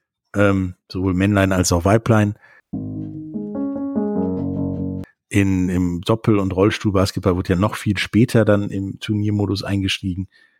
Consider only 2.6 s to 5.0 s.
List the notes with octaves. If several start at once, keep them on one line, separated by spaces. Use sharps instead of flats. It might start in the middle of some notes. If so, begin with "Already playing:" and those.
G#1
D#3
D#3
G#3
C#4
C#4
G#3
F#2
F#1
F#1
F#1